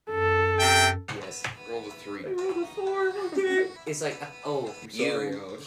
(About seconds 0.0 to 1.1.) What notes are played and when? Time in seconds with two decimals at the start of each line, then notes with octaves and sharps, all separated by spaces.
0.11 F#2 A4
0.60 C3 E5 G5